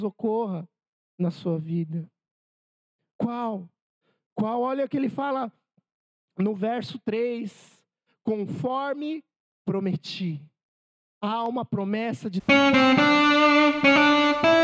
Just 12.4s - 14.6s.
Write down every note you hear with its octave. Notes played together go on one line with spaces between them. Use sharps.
C#4
C4
D4
C#4
D4
E4